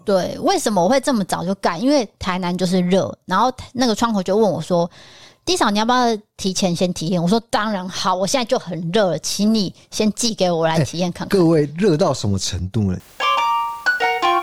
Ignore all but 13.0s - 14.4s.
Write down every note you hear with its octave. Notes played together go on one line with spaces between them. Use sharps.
C#5 C6 D6
A#5 D6
F#6
A#4 F#5 A#5
F4 G5 C#6